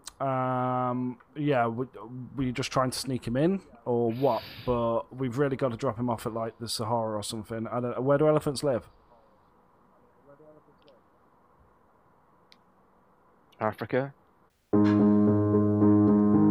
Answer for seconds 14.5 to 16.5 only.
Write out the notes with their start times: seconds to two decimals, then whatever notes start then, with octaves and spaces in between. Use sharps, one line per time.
14.73 G#2
14.99 G#2
15.27 G#2
15.53 G#3
15.81 G#2
16.08 G#2
16.34 D#3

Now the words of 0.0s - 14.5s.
Um, yeah, we, we just trying to sneak him in or what? But we've really got to drop him off at like the Sahara or something. I don't. Where do elephants live? Africa.